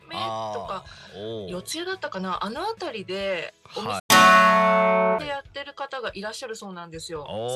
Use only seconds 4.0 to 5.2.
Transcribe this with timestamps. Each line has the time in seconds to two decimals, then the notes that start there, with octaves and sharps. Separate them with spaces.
4.10 F#3 A3